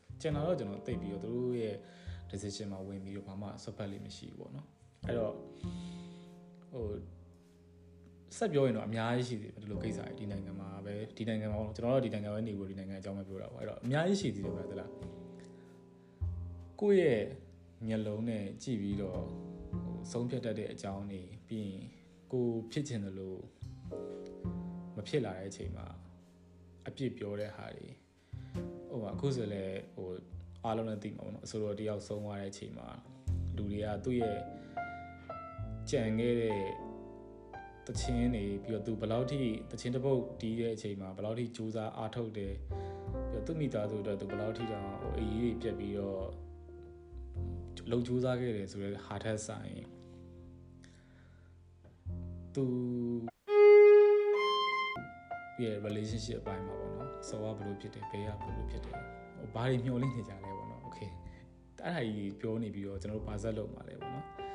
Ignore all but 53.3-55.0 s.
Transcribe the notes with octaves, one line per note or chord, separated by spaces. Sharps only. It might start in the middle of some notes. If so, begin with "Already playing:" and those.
G#4
C6